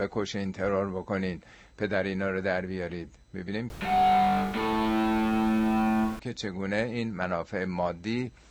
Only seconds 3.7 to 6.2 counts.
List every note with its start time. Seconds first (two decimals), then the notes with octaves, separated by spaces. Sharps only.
3.82 G2 F#5
4.55 A2 A4